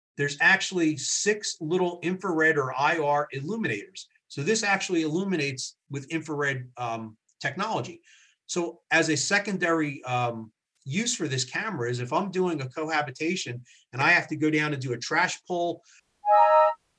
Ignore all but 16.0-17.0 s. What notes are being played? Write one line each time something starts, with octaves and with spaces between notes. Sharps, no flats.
D#5 G#5 A#5 E6